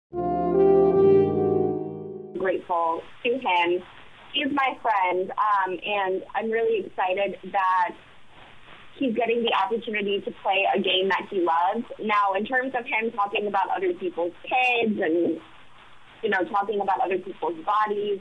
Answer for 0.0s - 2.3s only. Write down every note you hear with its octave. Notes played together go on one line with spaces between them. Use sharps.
D2 C3 F3 F4
G4
G2 D#3 G#3 G4
F#4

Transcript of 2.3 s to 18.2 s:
grateful to him. He's my friend, um, and I'm really excited that he's getting the opportunity to play a game that he loves. Now, in terms of him talking about other people's kids and, you know, talking about other people's bodies